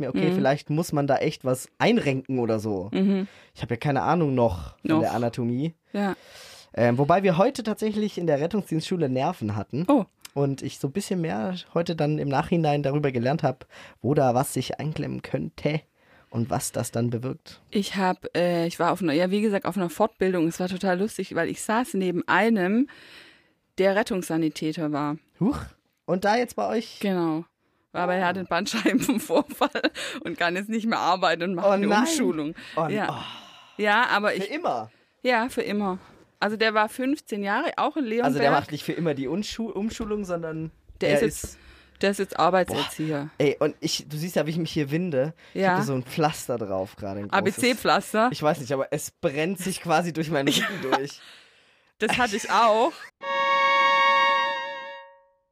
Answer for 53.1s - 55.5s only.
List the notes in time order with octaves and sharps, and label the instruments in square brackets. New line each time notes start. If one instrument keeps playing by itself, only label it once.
[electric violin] C#5 A#5 [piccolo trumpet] C#6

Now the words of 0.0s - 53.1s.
mir, okay, vielleicht muss man da echt was einrenken oder so. Ich habe ja keine Ahnung noch von Noch. der Anatomie. ja. Ähm, wobei wir heute tatsächlich in der Rettungsdienstschule Nerven hatten. Oh. Und ich so ein bisschen mehr heute dann im Nachhinein darüber gelernt habe, wo da was sich einklemmen könnte. Und was das dann bewirkt. Ich habe, äh, ich war auf einer, ja wie gesagt, auf einer Fortbildung. Es war total lustig, weil ich saß neben einem, der Rettungssanitäter war. Huch. Und da jetzt bei euch? Genau. Aber er hat einen Bandscheibenvorfall und kann jetzt nicht mehr arbeiten und macht Oh eine nein. Umschulung. Oh, ja. oh, ja, aber für ich, immer. ja, für immer. Also der war 15 Jahre, auch in Leonberg. Also der macht nicht für immer die Unschu Umschulung, sondern Der er ist jetzt- Der ist jetzt Arbeitserzieher. Ey, und ich, du siehst ja, wie ich mich hier winde. Ich Ja. habe so ein Pflaster drauf gerade. ABC-Pflaster. Ich weiß nicht, aber es brennt sich quasi durch meinen Rücken durch. Das hatte ich auch.